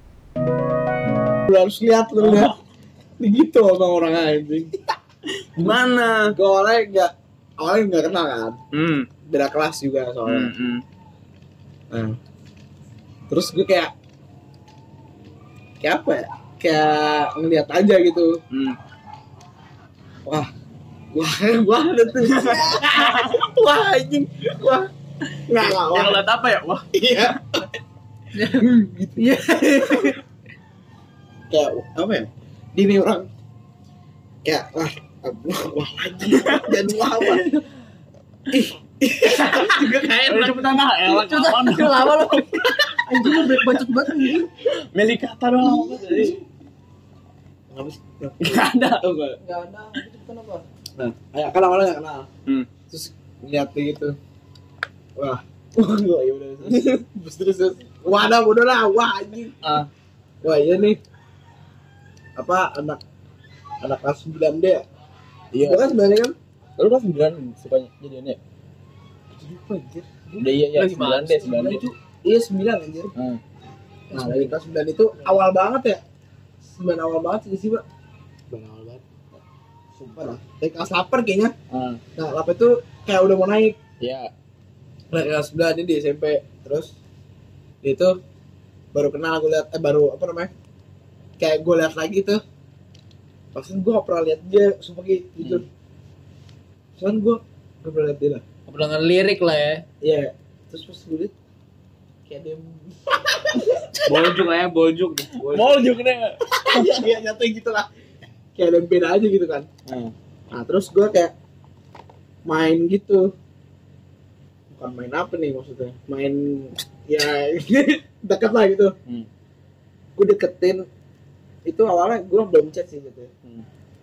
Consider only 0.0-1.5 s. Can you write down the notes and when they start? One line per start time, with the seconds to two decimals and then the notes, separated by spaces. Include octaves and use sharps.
0.36 C#3 E3 B3 D#5
0.47 B4
0.58 C#5
0.70 D#5
0.87 F#5
1.04 B2 A3 C#4 C#5
1.15 D#5
1.26 D#5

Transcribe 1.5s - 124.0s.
lu harus lihat lu lihat begitu sama orang anjing. Gimana? gue awalnya nggak awalnya nggak kenal kan Hmm. beda kelas juga soalnya Hmm. hmm. Nah, terus gue kayak kayak apa ya kayak ngeliat aja gitu Hmm. wah wah wah ada tuh wah anjing wah nggak nggak wah liat apa ya? Wah. iya gitu Iya. kayak apa ya dia nih orang kayak wah wah, wah lagi dan wah apa ih juga kayak Ayo cepetan lah, elah lu lama lu. Anjing lu break bacot banget anjing. Milih kata doang. Ngapa sih? Gak ada. Oh, enggak. Enggak ada, itu kenapa? Nah, kayak kan awalnya nggak kenal. Hmm. Terus dia gitu. wah wah ya udah terus terus terus wadah bodoh lah wah anjing Ah. wah iya nih apa anak anak kelas 9 D Iya. Gua kan sebenarnya kan Lu kan sembilan sukanya jadiannya. lupa anjir Udah iya iya sembilan deh sembilan deh. iya 9 anjir Hmm. nah dari kelas 9 itu awal banget ya 9 awal banget sih sih pak Awal banget. sumpah lah dari kelas 8 kayaknya Ah, nah 8 itu kayak udah mau naik iya. nah kelas 9 ini di SMP terus dia itu baru kenal gue lihat eh baru apa namanya kayak gue lihat lagi tuh Maksudnya gue gak pernah lihat dia sumpah gitu jujur Soalnya gue gak pernah lihat dia lah Dengan lirik lah ya. Iya Terus pas gue liat Kayak dia Boljuk lah ya, boljuk. deh. Boljuk. Mau juga deh. Iya nyata gitu lah Kayak ada beda aja gitu kan Hmm. Nah terus gue kayak Main gitu Bukan main apa nih maksudnya Main Ya Deket lah gitu Hmm. Gue deketin Itu awalnya gue belum chat sih gitu Hmm.